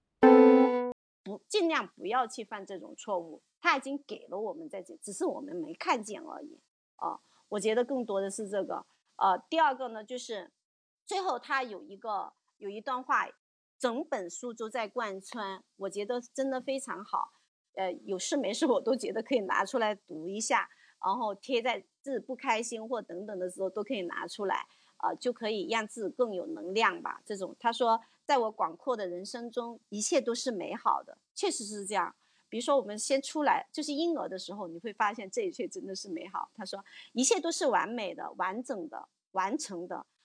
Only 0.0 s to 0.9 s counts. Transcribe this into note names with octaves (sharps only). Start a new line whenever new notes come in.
B3 C4 A4